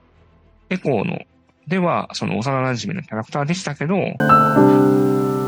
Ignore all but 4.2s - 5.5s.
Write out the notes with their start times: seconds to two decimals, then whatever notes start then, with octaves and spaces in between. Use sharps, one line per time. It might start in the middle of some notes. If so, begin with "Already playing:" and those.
Already playing: D3 A3 C4 F#6 G6
4.29 E6
4.56 C3 G3 D4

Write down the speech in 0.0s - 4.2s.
エコーの、では、その幼馴染のキャラクターでしたけど、